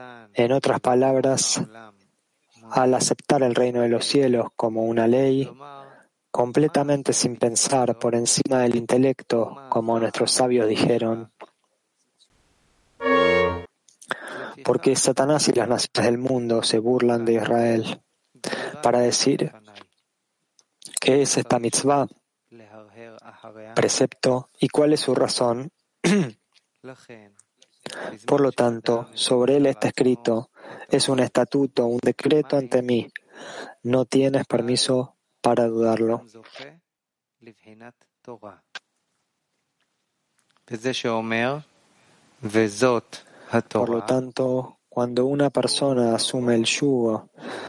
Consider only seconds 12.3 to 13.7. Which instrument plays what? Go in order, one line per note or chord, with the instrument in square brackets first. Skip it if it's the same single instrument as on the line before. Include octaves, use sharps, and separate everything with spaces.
[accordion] F2 [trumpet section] A#4 C#5